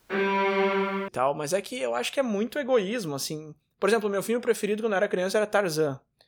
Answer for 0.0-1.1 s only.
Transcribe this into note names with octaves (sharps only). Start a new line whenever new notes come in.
G3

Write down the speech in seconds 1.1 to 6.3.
tal, mas é que eu acho que é muito egoísmo, assim. Por exemplo, meu filme preferido quando eu era criança era Tarzan.